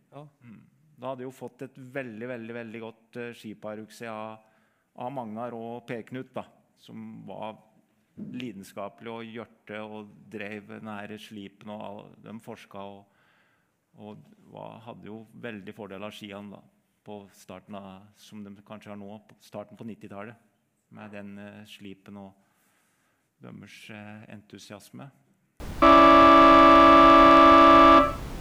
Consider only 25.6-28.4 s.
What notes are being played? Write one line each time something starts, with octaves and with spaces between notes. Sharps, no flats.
C#4 E4 D5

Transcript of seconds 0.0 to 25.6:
Ja. Mm. Da hadde jeg jo fått et veldig veldig, veldig godt uh, skiparukse av, av Magnar og Per Knut, da, som var lidenskapelig og gjørte og drev denne slipen. og De forska og, og var, hadde jo veldig fordel av skiene da, på starten av, som de kanskje har nå, på starten på 90-tallet. Med den eh, slipen og deres eh, entusiasme.